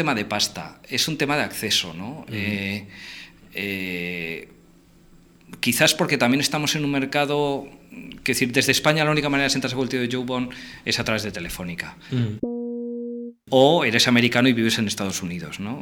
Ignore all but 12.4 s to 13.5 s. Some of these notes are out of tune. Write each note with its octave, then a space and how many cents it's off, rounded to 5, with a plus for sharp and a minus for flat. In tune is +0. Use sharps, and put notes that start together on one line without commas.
A#3 +40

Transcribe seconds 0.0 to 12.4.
tema de pasta, es un tema de acceso, ¿no? eh, eh, quizás porque también estamos en un mercado que decir, desde España la única manera de sentarse con el tío de Joe Bond es a través de Telefónica. Mm.